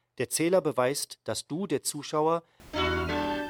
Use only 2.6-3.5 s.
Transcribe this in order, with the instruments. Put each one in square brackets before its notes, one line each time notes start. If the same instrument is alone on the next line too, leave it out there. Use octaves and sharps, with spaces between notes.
[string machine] E2 F6 [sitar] D4 E4 F#4
[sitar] G3 [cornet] D4 [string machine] A5 G6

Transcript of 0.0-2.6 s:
Der Zähler beweist, dass du, der Zuschauer,